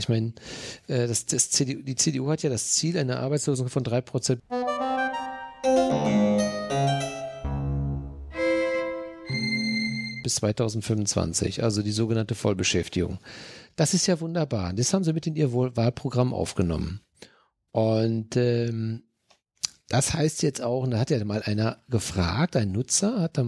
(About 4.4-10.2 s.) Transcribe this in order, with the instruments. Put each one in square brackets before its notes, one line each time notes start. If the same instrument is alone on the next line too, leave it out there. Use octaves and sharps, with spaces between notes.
[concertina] B3
D5
C4
G5
A#5
[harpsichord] C4
F4
D2
G#2
D#5
C#3
G5
E5
[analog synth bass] C#2
[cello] E4 C5
[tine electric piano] C3 A3 [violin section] C7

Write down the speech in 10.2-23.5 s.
bis 2025, also die sogenannte Vollbeschäftigung. Das ist ja wunderbar. Das haben sie mit in ihr Wahlprogramm aufgenommen. Und ähm, das heißt jetzt auch, und da hat ja mal einer gefragt, ein Nutzer, hat dann